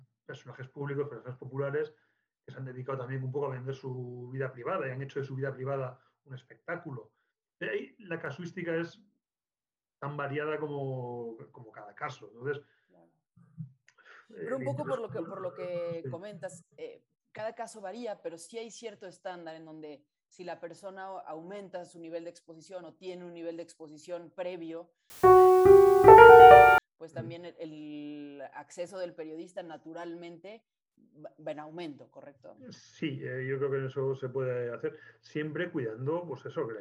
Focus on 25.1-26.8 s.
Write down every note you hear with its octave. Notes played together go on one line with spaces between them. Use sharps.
F#4
G4
G4
A4
A#4
F#5
F#5
D5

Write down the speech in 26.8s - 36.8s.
pues también el, acceso del periodista naturalmente va en aumento, ¿correcto? Sí, eh, yo creo que eso se puede hacer siempre cuidando, pues eso, que la